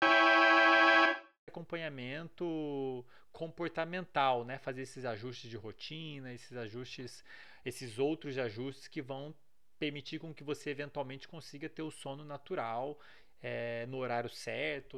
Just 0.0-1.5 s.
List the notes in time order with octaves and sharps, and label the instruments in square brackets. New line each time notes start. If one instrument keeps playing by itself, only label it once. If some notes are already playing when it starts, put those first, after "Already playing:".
[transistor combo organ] E4 C#5 G5 G#5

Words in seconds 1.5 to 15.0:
acompanhamento comportamental, né? Fazer esses ajustes de rotina, esses ajustes, esses outros ajustes que vão permitir com que você eventualmente consiga ter o sono natural é, no horário certo,